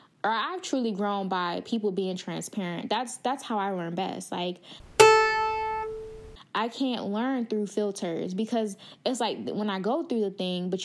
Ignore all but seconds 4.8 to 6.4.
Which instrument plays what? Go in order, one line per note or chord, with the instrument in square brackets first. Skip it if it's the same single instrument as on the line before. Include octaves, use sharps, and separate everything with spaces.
[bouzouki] A4